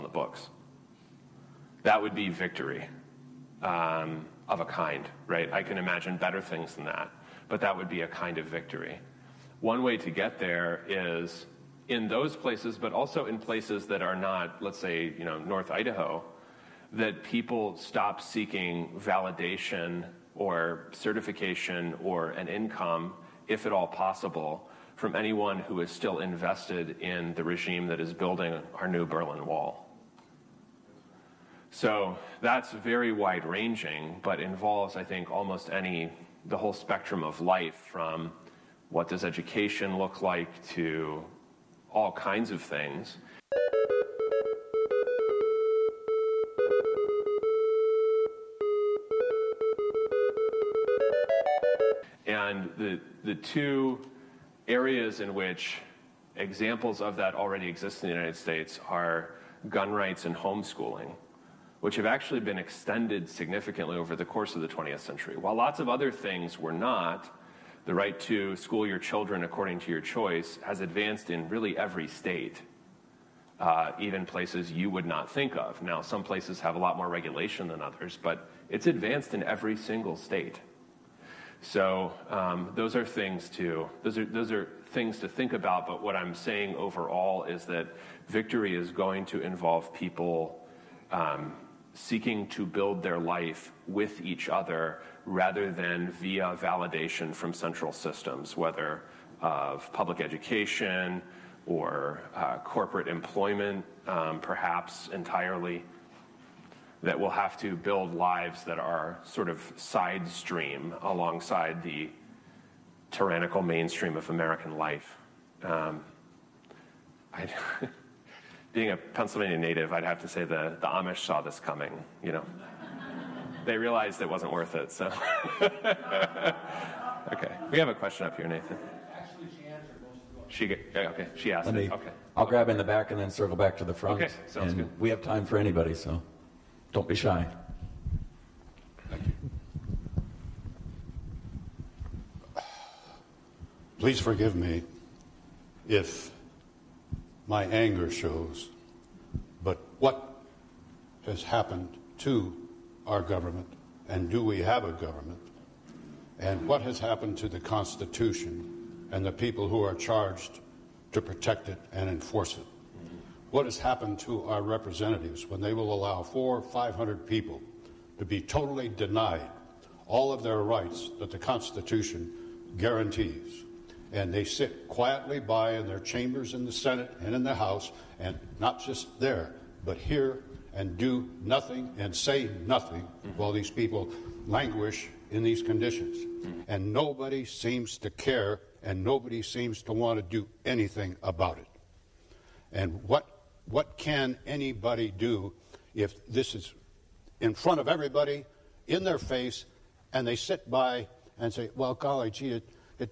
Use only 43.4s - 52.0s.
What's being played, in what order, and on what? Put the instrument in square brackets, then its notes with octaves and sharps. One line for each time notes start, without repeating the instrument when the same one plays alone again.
[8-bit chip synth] C#5
B4 D5
A4 C#5
G#4 B4
A4
A4 C#5
A4
A4
G#4 B4
B4
A4
G#4
A4
A4
G#4 B4
G#4 B4
A4
G#4
G#4
G#4
A4
G#4
A4
B4
A4
A4
G#4
A4
G#4 B4
A4
A4
G#4
A4
G#4 B4
A4 C#5
B4 D5
C#5 E5
D5 F#5
B4 D5
A4 C#5